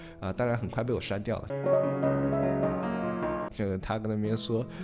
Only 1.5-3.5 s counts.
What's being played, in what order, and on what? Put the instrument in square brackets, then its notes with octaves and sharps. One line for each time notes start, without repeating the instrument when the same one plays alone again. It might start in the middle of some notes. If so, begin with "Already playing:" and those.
Already playing: [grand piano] C#3 C#4
[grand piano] F#3 [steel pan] C#5
[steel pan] D#5
[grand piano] C#3
[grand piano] C#2 [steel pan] D#5
[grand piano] C#4
[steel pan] E5
[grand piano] F#3
[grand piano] B1 [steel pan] D#5
[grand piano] A#3
A#2
B1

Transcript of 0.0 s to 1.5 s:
啊，当然很快被我删掉了。